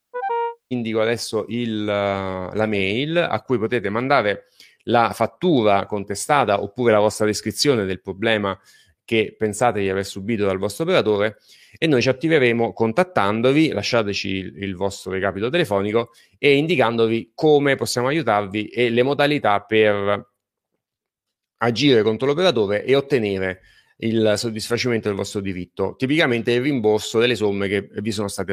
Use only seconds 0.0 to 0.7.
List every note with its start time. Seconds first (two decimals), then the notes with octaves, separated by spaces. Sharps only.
0.14 B4
0.22 G5
0.30 A#4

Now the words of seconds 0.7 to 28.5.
indico adesso il, la mail a cui potete mandare la fattura contestata oppure la vostra descrizione del problema che pensate di aver subito dal vostro operatore e noi ci attiveremo contattandovi, lasciateci il, il vostro recapito telefonico e indicandovi come possiamo aiutarvi e le modalità per agire contro l'operatore e ottenere il soddisfacimento del vostro diritto, tipicamente il rimborso delle somme che vi sono state